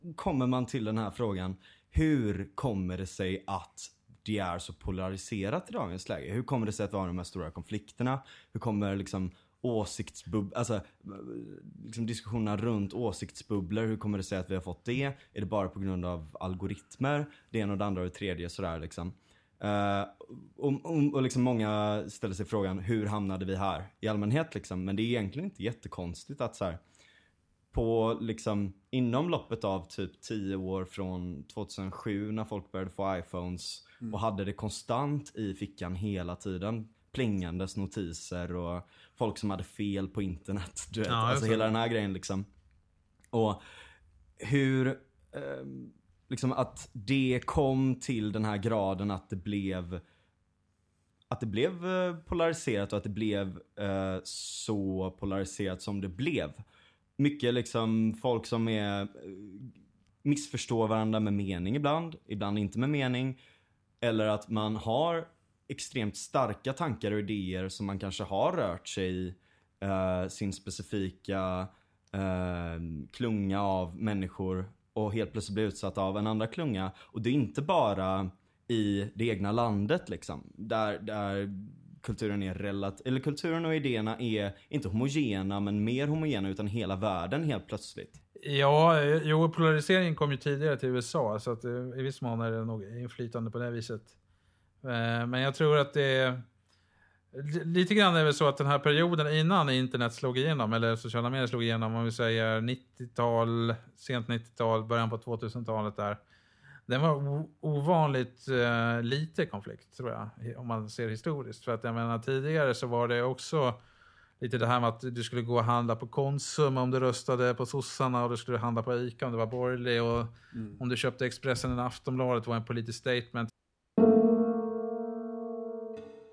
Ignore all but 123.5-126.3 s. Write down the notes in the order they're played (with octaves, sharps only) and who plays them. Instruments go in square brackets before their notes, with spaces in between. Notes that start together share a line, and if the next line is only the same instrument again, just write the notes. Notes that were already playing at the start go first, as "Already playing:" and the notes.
[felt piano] A3 A#3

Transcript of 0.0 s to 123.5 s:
kommer man till den här frågan. Hur kommer det sig att det är så polariserat i dagens läge? Hur kommer det sig att vi har de här stora konflikterna? Hur kommer liksom åsiktsbubblor, alltså liksom diskussionerna runt åsiktsbubblor, hur kommer det sig att vi har fått det? Är det bara på grund av algoritmer? Det ena och det andra och det tredje sådär liksom. Eh, uh, och, och, och liksom många ställer sig frågan, hur hamnade vi här? I allmänhet liksom, men det är egentligen inte jättekonstigt att så här, på liksom inom loppet av typ 10 år från 2007 när folk började få iPhones och hade det konstant i fickan hela tiden. Plingandes notiser och folk som hade fel på internet. Du vet, Ja, alltså hela den här grejen liksom. Och hur, ehm, liksom att det kom till den här graden att det blev att det blev eh, polariserat och att det blev eh, så polariserat som det blev. Mycket liksom folk som är, eh, missförstår varandra med mening ibland, ibland inte med mening. Eller att man har extremt starka tankar och idéer som man kanske har rört sig i eh, sin specifika eh, klunga av människor och helt plötsligt blir utsatt av en andra klunga. Och det är inte bara i det egna landet liksom. Där, där kulturen är relativt, eller kulturen och idéerna är inte homogena men mer homogena utan hela världen helt plötsligt. Ja, jo, polariseringen kom ju tidigare till USA så att eh, i viss mån är det nog inflytande på det viset. Eh, men jag tror att det är... Lite grann är det väl så att den här perioden innan internet slog igenom, eller sociala medier slog igenom, om vi säger 90-tal, sent 90-tal, början på 2000-talet där. Den var ovanligt eh, lite konflikt, tror jag, om man ser historiskt. För att jag menar, tidigare så var det också lite det här med att du skulle gå och handla på Konsum om du röstade på sossarna och du skulle handla på ICA om du var borgerlig. Och om du köpte Expressen eller Aftonbladet var en politisk statement.